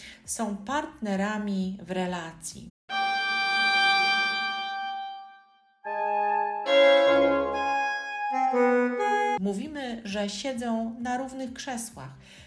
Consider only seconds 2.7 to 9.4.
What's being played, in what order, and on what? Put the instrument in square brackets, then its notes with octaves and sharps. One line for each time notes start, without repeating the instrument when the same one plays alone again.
[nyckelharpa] G5 D6
[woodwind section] G#3 G#5 A5
[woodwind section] C#4 E4 C5 [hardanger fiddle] C#5 F5
[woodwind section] C#2 C#4 C6
[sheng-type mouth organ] G#5
C4
B3
G#4